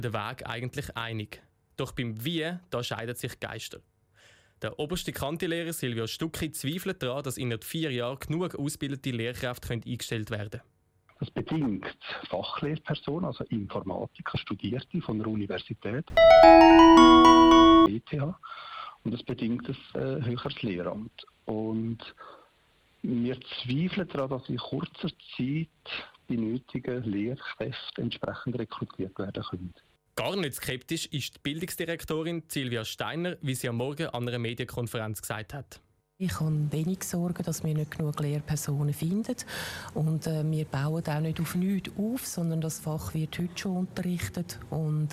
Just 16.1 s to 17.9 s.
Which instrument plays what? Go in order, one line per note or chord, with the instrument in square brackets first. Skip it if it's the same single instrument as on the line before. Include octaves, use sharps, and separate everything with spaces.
[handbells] E5
F#5
E4 G#5
A#5
E4
B5
B3 C#6
E4 B5
E4 C#6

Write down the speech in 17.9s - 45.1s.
ETH, und das bedingt ein äh, höheres Lehramt. Und wir zweifeln daran, dass in kurzer Zeit die nötigen Lehrkräfte entsprechend rekrutiert werden können. Gar nicht skeptisch ist die Bildungsdirektorin Silvia Steiner, wie sie am Morgen an einer Medienkonferenz gesagt hat. Ich habe wenig Sorgen, dass wir nicht genug Lehrpersonen finden. Und äh, wir bauen auch nicht auf nichts auf, sondern das Fach wird heute schon unterrichtet. Und